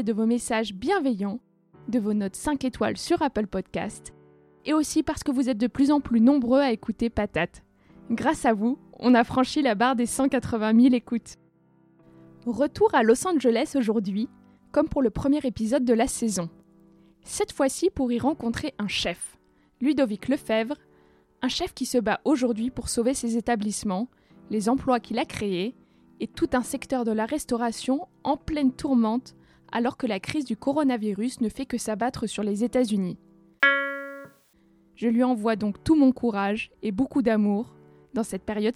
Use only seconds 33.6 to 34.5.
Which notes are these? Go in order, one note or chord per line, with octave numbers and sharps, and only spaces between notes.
C#4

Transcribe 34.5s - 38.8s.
Je lui envoie donc tout mon courage et beaucoup d'amour dans cette période